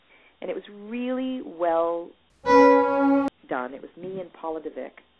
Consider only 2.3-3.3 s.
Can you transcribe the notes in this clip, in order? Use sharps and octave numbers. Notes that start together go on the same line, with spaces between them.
C#4 B4